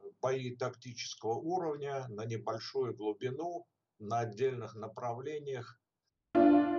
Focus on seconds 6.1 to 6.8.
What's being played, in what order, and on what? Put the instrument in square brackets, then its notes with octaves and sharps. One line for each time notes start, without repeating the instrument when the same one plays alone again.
[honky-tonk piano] D4 F4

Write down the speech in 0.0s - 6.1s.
бои тактического уровня на небольшую глубину, на отдельных направлениях.